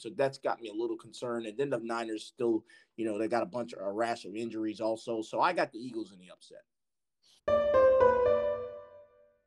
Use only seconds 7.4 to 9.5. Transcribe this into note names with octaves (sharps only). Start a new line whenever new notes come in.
D5
C5
B4
D5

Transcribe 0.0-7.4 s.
So that's got me a little concerned. And then the Niners still, you know, they got a bunch of a rash of injuries also. So I got the Eagles in the upset.